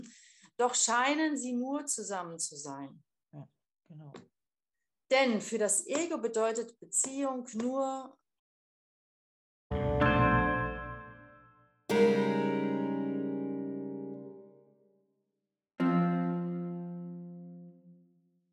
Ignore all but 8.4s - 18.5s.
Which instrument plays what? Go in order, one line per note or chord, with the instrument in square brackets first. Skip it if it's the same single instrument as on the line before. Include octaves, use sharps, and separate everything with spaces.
[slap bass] C2 F2 B2 [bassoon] D3
[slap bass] A#1 B2 A3 [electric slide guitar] D4 C5 [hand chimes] C6 E6 G#6
[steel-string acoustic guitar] C#3 G3 G#3 D#4 A#4
[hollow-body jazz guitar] F3 C4